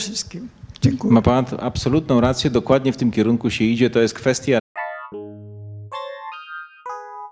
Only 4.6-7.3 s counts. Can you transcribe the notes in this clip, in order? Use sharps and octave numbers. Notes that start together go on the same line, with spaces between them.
D#5 F5 A5 B5 C#6
G#2 G#3
C5 C#5 A5 C6 A6 A#6
D#6 F6 G6
G#4 B4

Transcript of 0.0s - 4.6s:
wszystkim. Dziękuję. Ma pan absolutną rację, dokładnie w tym kierunku się idzie. To jest kwestia,